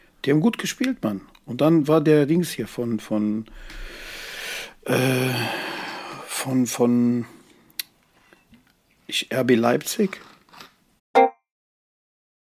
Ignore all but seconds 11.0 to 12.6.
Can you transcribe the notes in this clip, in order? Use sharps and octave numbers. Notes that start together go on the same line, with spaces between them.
A#3 C4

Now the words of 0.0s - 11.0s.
Die haben gut gespielt, Mann. Und dann war der Dings hier von, von, äh, von, von ich, RB Leipzig.